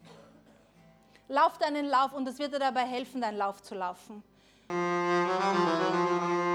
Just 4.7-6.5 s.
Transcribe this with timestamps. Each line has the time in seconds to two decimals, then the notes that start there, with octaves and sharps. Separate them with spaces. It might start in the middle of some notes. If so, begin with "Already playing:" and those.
Already playing: F3
5.26 F#3
5.39 G3
5.53 F3
5.66 E3
5.79 F#3
5.92 F3
6.05 F3
6.19 F3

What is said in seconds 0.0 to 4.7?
Lauf deinen Lauf und das wird dir dabei helfen, deinen Lauf zu laufen.